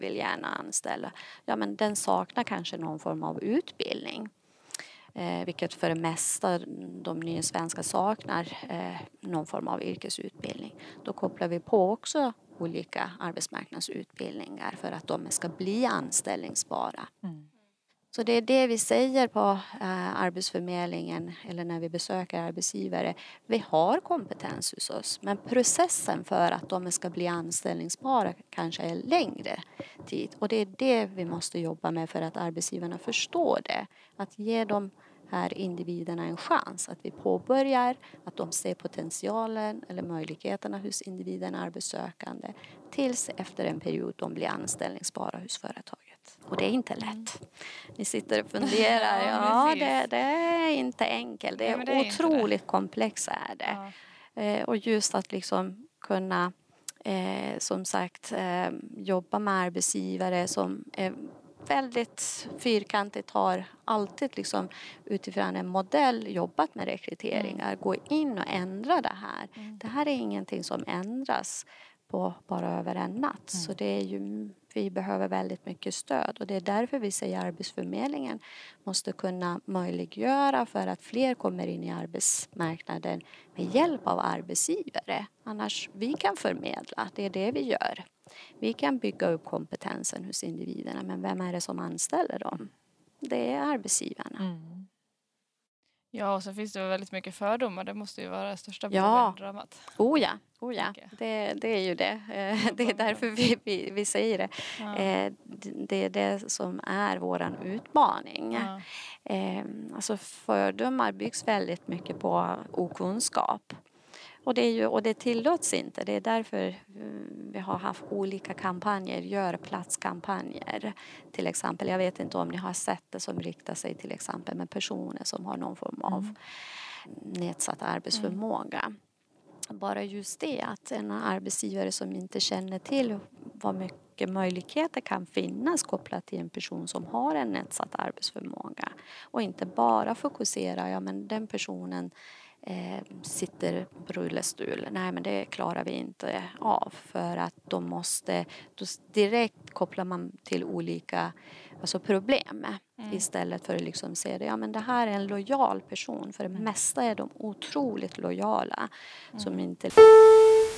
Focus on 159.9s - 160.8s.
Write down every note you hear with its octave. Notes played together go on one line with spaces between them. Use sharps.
A4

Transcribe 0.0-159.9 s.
vill gärna anställa. Ja men den saknar kanske någon form av utbildning. Eh, vilket för det mesta de nya svenska saknar eh, någon form av yrkesutbildning. Då kopplar vi på också olika arbetsmarknadsutbildningar för att de ska bli anställningsbara. Mm. Så det är det vi säger på eh, Arbetsförmedlingen eller när vi besöker arbetsgivare. Vi har kompetens hos oss men processen för att de ska bli anställningsbara kanske är längre tid. Och det är det vi måste jobba med för att arbetsgivarna förstår det. Att ge dem här individerna en chans. Att vi påbörjar, att de ser potentialen eller möjligheterna hos individen arbetssökande tills efter en period de blir anställningsbara hos företaget. Och det är inte lätt. Ni sitter och funderar. ja, det, det, är inte enkelt. Det är, ja, det är otroligt komplext är det. Ja. Eh, och just att liksom kunna eh, som sagt eh, jobba med arbetsgivare som är väldigt fyrkantigt har alltid liksom utifrån en modell jobbat med rekryteringar. Mm. Gå in och ändra det här. Mm. Det här är ingenting som ändras på bara över en natt. Mm. Så det är ju, vi behöver väldigt mycket stöd och det är därför vi säger Arbetsförmedlingen måste kunna möjliggöra för att fler kommer in i arbetsmarknaden med hjälp av arbetsgivare. Annars, vi kan förmedla, det är det vi gör. Vi kan bygga upp kompetensen hos individerna men vem är det som anställer dem? Det är arbetsgivarna. Mm. Ja, och så finns det väldigt mycket fördomar. Det måste ju vara det största problemet. Ja, oh ja. Oh ja, det, det är ju det. Eh, det är därför vi, vi, vi säger det. Ja. Eh, det är det som är våran utmaning. Ja. Eh, alltså fördomar byggs väldigt mycket på okunskap. Och det, är ju, och det tillåts inte. Det är därför vi har haft olika kampanjer, gör platskampanjer. Till exempel, jag vet inte om ni har sett det som riktar sig till exempel med personer som har någon form av mm. nedsatt arbetsförmåga. Mm bara just det att en arbetsgivare som inte känner till vad mycket möjligheter kan finnas kopplat till en person som har en nedsatt arbetsförmåga och inte bara fokusera, ja men den personen eh, sitter på rullstol. Nej men det klarar vi inte av för att de måste, direkt kopplar man till olika alltså problem mm. istället för att liksom se det, ja men det här är en lojal person för det mm. mesta är de otroligt lojala mm. som inte